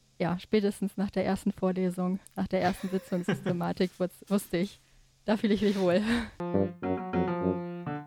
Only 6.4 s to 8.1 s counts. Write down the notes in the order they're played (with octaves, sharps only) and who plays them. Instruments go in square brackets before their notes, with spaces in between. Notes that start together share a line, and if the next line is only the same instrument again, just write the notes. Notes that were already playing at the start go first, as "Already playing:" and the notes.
Already playing: [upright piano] F3
[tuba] G2
[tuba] F#2 [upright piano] F#3
[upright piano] F#3
[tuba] F2 [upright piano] F#3
[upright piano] F3
[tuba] F#2
[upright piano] D3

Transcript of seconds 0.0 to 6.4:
ja, spätestens nach der ersten Vorlesung, nach der ersten Sitzungssystematik wusste ich, da fühle ich mich wohl.